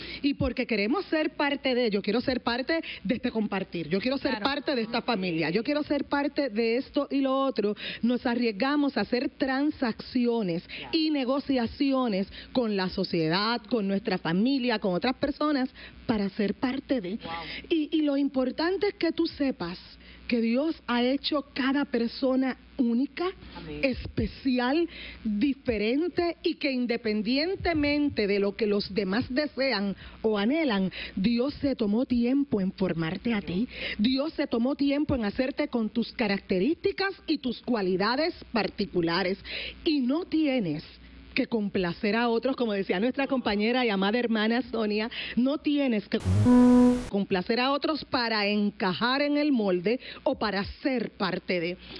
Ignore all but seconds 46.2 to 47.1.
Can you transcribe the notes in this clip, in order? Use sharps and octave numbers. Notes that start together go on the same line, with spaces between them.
F#2
G#2
B3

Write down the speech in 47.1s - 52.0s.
complacer a otros para encajar en el molde o para ser parte de.